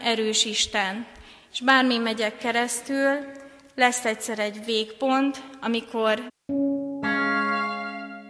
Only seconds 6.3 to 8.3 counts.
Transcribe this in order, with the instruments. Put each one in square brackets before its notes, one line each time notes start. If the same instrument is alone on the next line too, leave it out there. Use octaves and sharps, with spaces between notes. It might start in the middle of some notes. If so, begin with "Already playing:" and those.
[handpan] C#4
[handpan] G#3 [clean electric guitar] C#4 [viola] F5